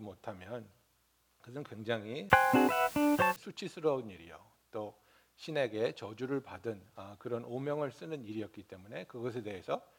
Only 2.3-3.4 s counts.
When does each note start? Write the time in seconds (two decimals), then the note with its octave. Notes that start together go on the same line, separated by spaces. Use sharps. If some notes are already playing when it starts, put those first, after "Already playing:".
2.33 C5 G5 G#5 F#6
2.53 C4 D4 F#4 G#4
2.69 B4 E5 F#5
2.96 D4
3.19 F#3 C5 C#5 A5